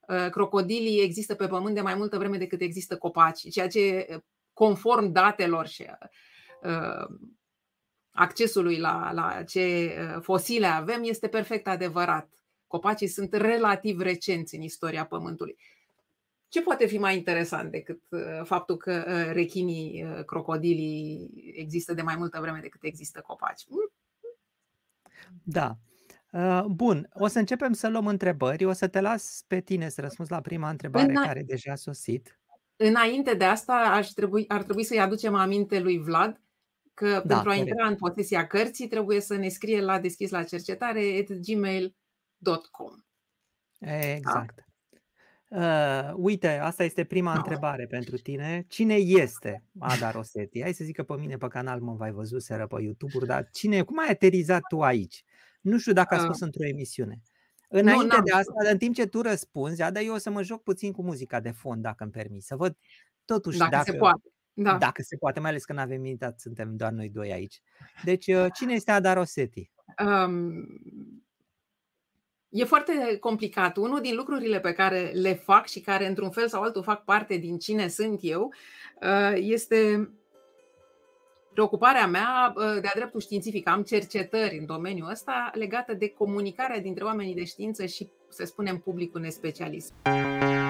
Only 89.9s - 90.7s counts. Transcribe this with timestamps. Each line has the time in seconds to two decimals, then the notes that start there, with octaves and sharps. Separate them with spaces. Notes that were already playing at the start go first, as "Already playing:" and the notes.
90.06 C#3 G5
90.24 C#3
90.41 C#3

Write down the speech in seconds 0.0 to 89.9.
crocodilii există pe pământ de mai multă vreme decât există copaci, ceea ce conform datelor și accesului la, la ce fosile avem este perfect adevărat. Copacii sunt relativ recenți în istoria Pământului. Ce poate fi mai interesant decât faptul că rechinii, crocodilii există de mai multă vreme decât există copaci? Da. Bun, o să începem să luăm întrebări. O să te las pe tine să răspunzi la prima întrebare Îna... care deja a sosit. Înainte de asta, aș trebui, ar trebui să-i aducem aminte lui Vlad că da, pentru a corect. intra în posesia cărții trebuie să ne scrie la deschis la cercetare gmail.com. Exact. Uh, uite, asta este prima da. întrebare pentru tine. Cine este Ada Rosetti? Hai să zic că pe mine pe canal mă vai văzut seara pe YouTube, dar cine, cum ai aterizat tu aici? Nu știu dacă a spus uh. într-o emisiune. Înainte nu, de asta, în timp ce tu răspunzi, Ada, eu o să mă joc puțin cu muzica de fond, dacă îmi permis, să văd totuși dacă, dacă se poate. Da. Dacă se poate, mai ales că nu avem invitat, suntem doar noi doi aici. Deci, uh, cine este Ada Rosetti? Um, e foarte complicat. Unul din lucrurile pe care le fac și care, într-un fel sau altul, fac parte din cine sunt eu, uh, este preocuparea mea uh, de-a dreptul științific. Am cercetări în domeniul ăsta legată de comunicarea dintre oamenii de știință și, să spunem, publicul nespecialist.